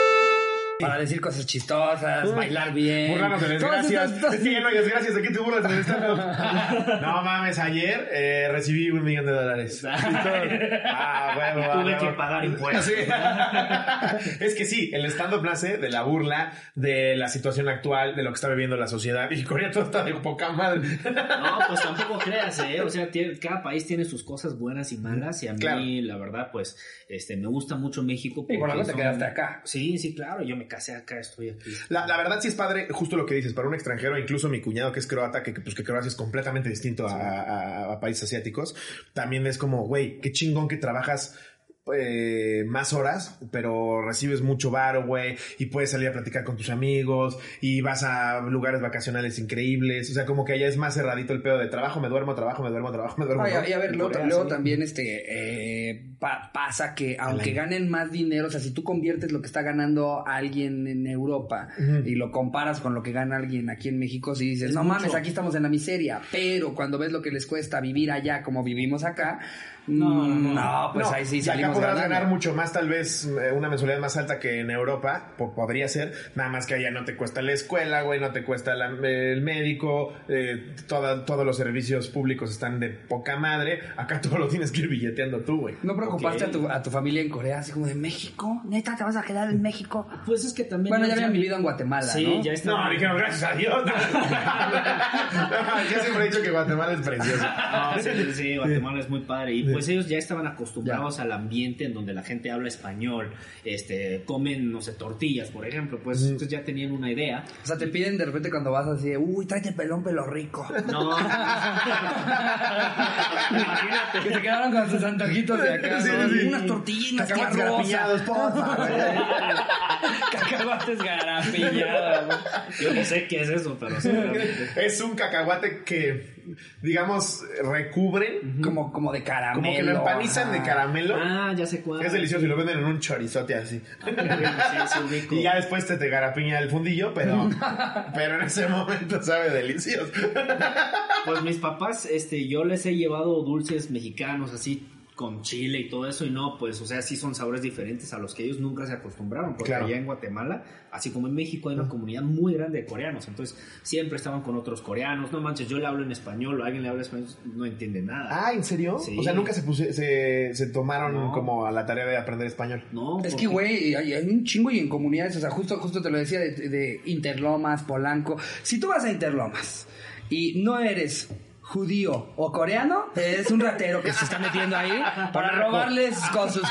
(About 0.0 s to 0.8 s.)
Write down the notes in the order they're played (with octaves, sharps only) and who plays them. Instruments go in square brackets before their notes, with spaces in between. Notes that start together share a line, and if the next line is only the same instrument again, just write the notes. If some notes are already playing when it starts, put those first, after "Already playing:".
Already playing: [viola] A4 [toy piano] C5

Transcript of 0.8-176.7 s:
Para decir cosas chistosas, Uy, bailar bien. Burlarnos de desgracias. estas- Es que ya no hay desgracias. ¿De qué te burlas de stand-up? No mames, ayer eh, recibí un millón de dólares. Ah, bueno, Tuve bueno. que pagar impuestos. Sí. es que sí, el stand-up nace de la burla de la situación actual, de lo que está viviendo la sociedad. Y Corea todo está de poca madre. No, pues tampoco creas, ¿eh? O sea, tiene- cada país tiene sus cosas buenas y malas. Y a mí, Claro. la verdad, pues, este, me gusta mucho México. Y por algo te quedaste acá. Sí, sí, claro. Yo me casé acá, estoy aquí. La, la verdad sí es padre, justo lo que dices, para un extranjero, incluso mi cuñado que es croata, que, pues que Croacia es completamente distinto a, a- a países asiáticos, también es como, güey, qué chingón que trabajas eh, más horas, pero recibes mucho varo, güey, y puedes salir a platicar con tus amigos, y vas a lugares vacacionales increíbles, o sea, como que allá es más cerradito el pedo de trabajo, me duermo, trabajo, me duermo, trabajo, me duermo. Y, ¿no? a- y a ver, luego, también este eh, pa- pasa que aunque ganen más dinero, o sea, si tú conviertes lo que está ganando alguien en Europa y lo comparas con lo que gana alguien aquí en México, si dices, Es no mucho. mames, aquí estamos en la miseria, pero cuando ves lo que les cuesta vivir allá como vivimos acá, No, no, mm, no. pues No, ahí sí y acá salimos podrás ganando. ganar mucho más, tal vez eh, una mensualidad más alta que en Europa, po- podría ser, nada más que allá no te cuesta la escuela, güey, no te cuesta la- el médico, eh, toda- todos los servicios públicos están de poca madre, acá todo lo tienes que ir billeteando tú, güey. ¿No preocupaste a, tu, a tu familia en Corea así como de México? ¿Neta te vas a quedar en México? Pues es que también. Bueno, ya habían vivido en Guatemala, Sí, ¿no? ya está. No, dijeron gracias a Dios. Yo siempre he dicho que Guatemala es precioso. No, sí, sí, sí, Guatemala es muy padre. Y pues ellos ya estaban acostumbrados al ambiente en donde la gente habla español, este, comen, no sé, tortillas, por ejemplo, pues entonces ya tenían una idea. O sea, te piden de repente cuando vas así, uy, tráete pelón pelo rico. No. Imagínate. Que se quedaron con sus antojitos de acá. Sí, ¿no? sí, sí. Unas tortillinas garapiñados, porfa. Cacahuates garapiñados. Yo no sé qué es eso, pero seguramente. Es un cacahuate que, digamos, recubre, Como, como de caramelo. Como que lo empanizan de caramelo. Ah, ya sé cuál. Es delicioso y lo venden en un chorizote así. Sí, sí, ubico. Y ya después te, te garapiña el fundillo, pero, pero en ese momento sabe delicioso. Pues mis papás, este, yo les he llevado dulces mexicanos así con chile y todo eso y no, pues, o sea, sí son sabores diferentes a los que ellos nunca se acostumbraron, porque Claro. allá en Guatemala, así como en México, hay una comunidad muy grande de coreanos, entonces siempre estaban con otros coreanos, no manches, yo le hablo en español, o alguien le habla español, no entiende nada. Ah, ¿en serio? Sí. O sea, nunca se, puse- se, se tomaron No. como a la tarea de aprender español. No, Es que, güey, hay, hay un chingo y en comunidades, o sea, justo, justo te lo decía de, de Interlomas, Polanco. Si tú vas a Interlomas y no eres judío o coreano, eres un ratero que se está metiendo ahí para robarles con sus